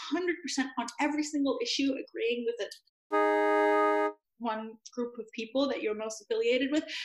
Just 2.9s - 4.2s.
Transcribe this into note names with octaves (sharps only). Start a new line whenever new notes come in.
D#4 G#4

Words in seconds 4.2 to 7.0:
one group of people that you're most affiliated with,